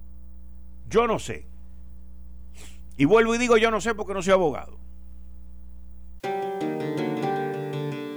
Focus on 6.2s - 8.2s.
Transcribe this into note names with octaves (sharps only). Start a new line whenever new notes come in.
F#3 G3 G4
F#3
D#3 A#3 D#4
D3
F#3 A#3 F#4
D3
G3 G4
A#3
D3
D3
D3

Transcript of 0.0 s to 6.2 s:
Yo no sé. Y vuelvo y digo yo no sé porque no soy abogado.